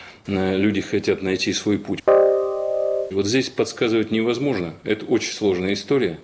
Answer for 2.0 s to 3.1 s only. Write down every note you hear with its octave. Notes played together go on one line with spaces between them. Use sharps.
G4 C5 D5 D#5